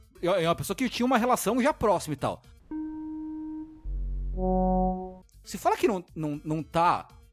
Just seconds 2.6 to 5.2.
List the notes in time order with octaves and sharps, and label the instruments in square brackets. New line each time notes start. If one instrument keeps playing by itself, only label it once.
[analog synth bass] D#4
F#1
[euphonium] F#3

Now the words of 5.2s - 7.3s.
Se fala que não, não, não tá.